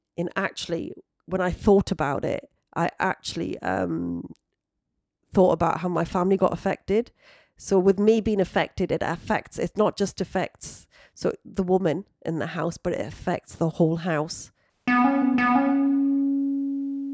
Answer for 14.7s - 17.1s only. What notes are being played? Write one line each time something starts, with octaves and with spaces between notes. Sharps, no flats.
B3
C#4
B3
B3
C#4